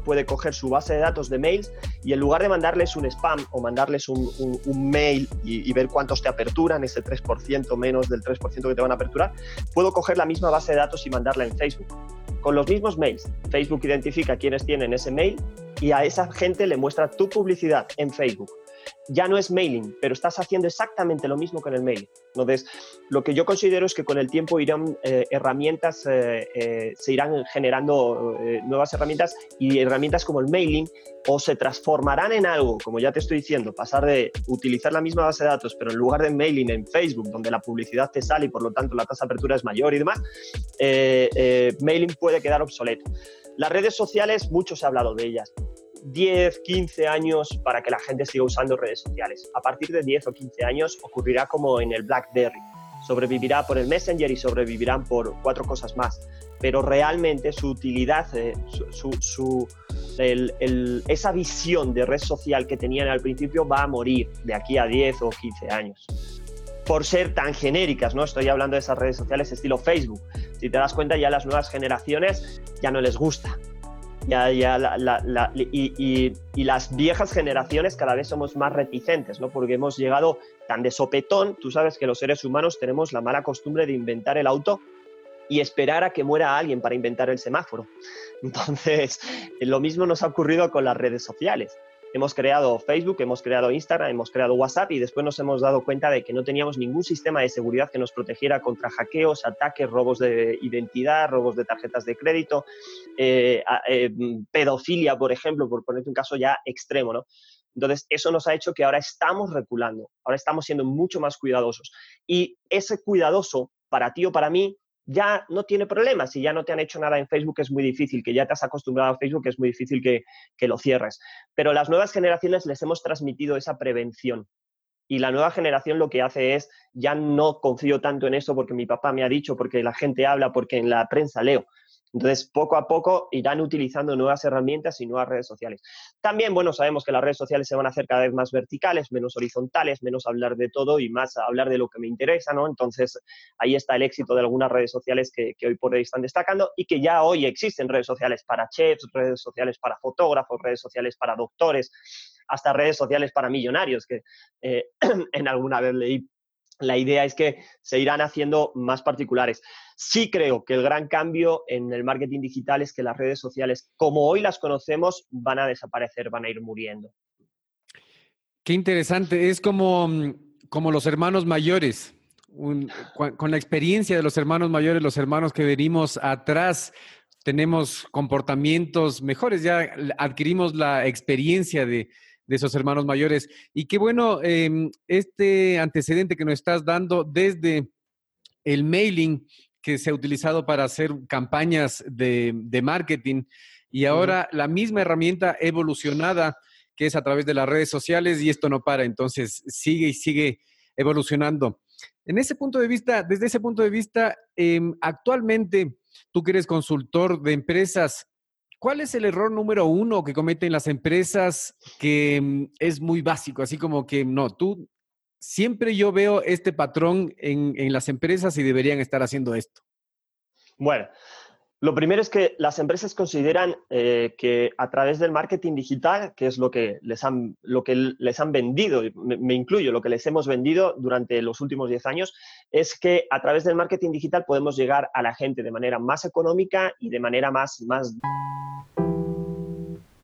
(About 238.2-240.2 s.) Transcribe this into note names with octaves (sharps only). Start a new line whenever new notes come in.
C#3 G#5 B5
D2 E3 F3 E4 G4 B4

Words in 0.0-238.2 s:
puede coger su base de datos de mails y en lugar de mandarles un spam o mandarles un, mail y, ver cuántos te aperturan, ese 3% menos del 3% que te van a aperturar, puedo coger la misma base de datos y mandarla en Facebook. Con los mismos mails, Facebook identifica quiénes tienen ese mail y a esa gente le muestra tu publicidad en Facebook ya no es mailing, pero estás haciendo exactamente lo mismo con el mail. Entonces, lo que yo considero es que con el tiempo irán eh, herramientas, eh, eh, se irán generando nuevas herramientas y herramientas como el mailing o se transformarán en algo, como ya te estoy diciendo, pasar de utilizar la misma base de datos, pero en lugar de mailing en Facebook, donde la publicidad te sale y por lo tanto la tasa de apertura es mayor y demás, mailing puede quedar obsoleto. Las redes sociales, mucho se ha hablado de ellas. 10, 15 años para que la gente siga usando redes sociales. A partir de 10 o 15 años ocurrirá como en el BlackBerry. Sobrevivirá por el Messenger y sobrevivirán por cuatro cosas más. Pero realmente su utilidad, eh, su, esa visión de red social que tenían al principio va a morir de aquí a 10 o 15 años por ser tan genéricas, ¿no? Estoy hablando de esas redes sociales estilo Facebook. Si te das cuenta, ya las nuevas generaciones ya no les gusta. Ya, ya y, las viejas generaciones cada vez somos más reticentes, ¿no? Porque hemos llegado tan de sopetón, tú sabes que los seres humanos tenemos la mala costumbre de inventar el auto y esperar a que muera alguien para inventar el semáforo. Entonces, lo mismo nos ha ocurrido con las redes sociales hemos creado Facebook, hemos creado Instagram, hemos creado WhatsApp y después nos hemos dado cuenta de que no teníamos ningún sistema de seguridad que nos protegiera contra hackeos, ataques, robos de identidad, robos de tarjetas de crédito, eh, eh, pedofilia, por ejemplo, por ponerte un caso ya extremo, ¿no? Entonces, eso nos ha hecho que ahora estamos reculando, ahora estamos siendo mucho más cuidadosos. Y ese cuidadoso, para ti o para mí, ya no tiene problemas. Si ya no te han hecho nada en Facebook, es muy difícil, que ya te has acostumbrado a Facebook, es muy difícil que, que lo cierres. Pero las nuevas generaciones les hemos transmitido esa prevención. Y la nueva generación lo que hace es, ya no confío tanto en eso porque mi papá me ha dicho, porque la gente habla, porque en la prensa leo. Entonces, poco a poco irán utilizando nuevas herramientas y nuevas redes sociales. También, bueno, sabemos que las redes sociales se van a hacer cada vez más verticales, menos horizontales, menos hablar de todo y más hablar de lo que me interesa, ¿no? Entonces, ahí está el éxito de algunas redes sociales que, hoy por hoy están destacando y que ya hoy existen redes sociales para chefs, redes sociales para fotógrafos, redes sociales para doctores, hasta redes sociales para millonarios, que eh, en alguna vez leí la idea es que se irán haciendo más particulares. Sí creo que el gran cambio en el marketing digital es que las redes sociales, como hoy las conocemos, van a desaparecer, van a ir muriendo. Qué interesante. Es como, mm, como los hermanos mayores. con la experiencia de los hermanos mayores, los hermanos que venimos atrás, tenemos comportamientos mejores, ya adquirimos la experiencia de, de esos hermanos mayores. Y qué bueno em, este antecedente que nos estás dando desde el mailing que se ha utilizado para hacer campañas de, marketing y ahora la misma herramienta evolucionada que es a través de las redes sociales y esto no para, entonces sigue y sigue evolucionando. En ese punto de vista, desde ese punto de vista, em, actualmente tú que eres consultor de empresas, ¿Cuál es el error número uno que cometen las empresas que mm, es muy básico? Así como que no, tú siempre yo veo este patrón en, en las empresas y deberían estar haciendo esto. Bueno, lo primero es que las empresas consideran eh, que a través del marketing digital, que es lo que les han, lo que les han vendido, me, incluyo, lo que les hemos vendido durante los últimos 10 años, es que a través del marketing digital podemos llegar a la gente de manera más económica y de manera más, más